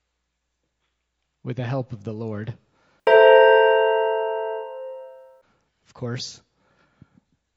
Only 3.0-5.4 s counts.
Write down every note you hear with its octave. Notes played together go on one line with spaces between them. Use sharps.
A4 C5 E5 A#5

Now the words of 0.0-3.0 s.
With the help of the Lord,